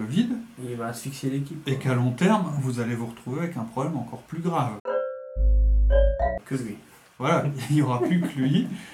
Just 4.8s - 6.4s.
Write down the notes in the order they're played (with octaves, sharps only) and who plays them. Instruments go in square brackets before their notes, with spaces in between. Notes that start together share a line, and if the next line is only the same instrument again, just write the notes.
[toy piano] B4 C5 D5
[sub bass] G#1
[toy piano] C#5 D5
[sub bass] B1 [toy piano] E5 F5